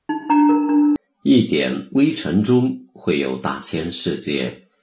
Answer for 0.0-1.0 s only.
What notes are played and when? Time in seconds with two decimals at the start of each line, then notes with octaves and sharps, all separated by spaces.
0.09 D#4
0.30 D4 A#5
0.49 A#4
0.69 D4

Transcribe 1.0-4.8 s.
：“一点微尘中会有大千世界，